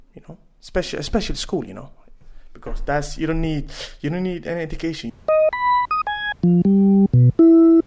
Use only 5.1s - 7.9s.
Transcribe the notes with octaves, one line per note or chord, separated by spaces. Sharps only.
D#5
B5
D#6
G#5
F3
G3
B2
E4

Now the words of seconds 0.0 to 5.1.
you know, especially especially school, you know, because that's you don't need you don't need any education.